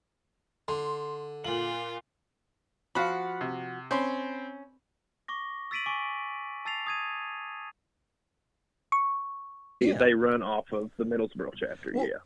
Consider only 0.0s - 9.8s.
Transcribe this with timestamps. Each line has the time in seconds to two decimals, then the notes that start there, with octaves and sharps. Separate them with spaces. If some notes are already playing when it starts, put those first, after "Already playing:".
0.68 D3 C6
1.44 A#2 F4 F#7
2.95 F3 F#4 F5 F#5 B5
3.41 C3
3.91 C4 C#4 B5 C6
5.28 C#6 D6 A#6
5.71 E6 A6 B6 D7 D#7 F#7
5.86 G#5 C#6 D6
6.65 A5 E6 A6 C7 F7
6.87 D#6 G#6 D#7
8.92 C#6